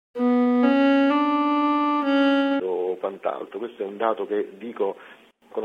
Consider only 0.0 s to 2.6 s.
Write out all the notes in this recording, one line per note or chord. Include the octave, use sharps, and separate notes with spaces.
B3
C#4
D4
C#4